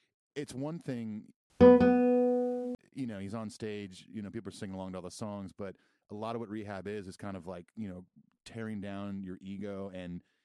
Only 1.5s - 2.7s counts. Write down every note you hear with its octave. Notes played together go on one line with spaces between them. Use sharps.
B3
B3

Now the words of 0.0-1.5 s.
it's one thing.